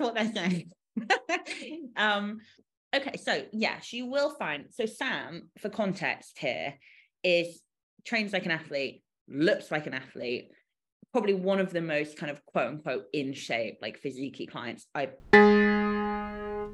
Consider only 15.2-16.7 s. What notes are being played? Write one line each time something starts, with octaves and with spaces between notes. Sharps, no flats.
G#3 G#4 A6 B6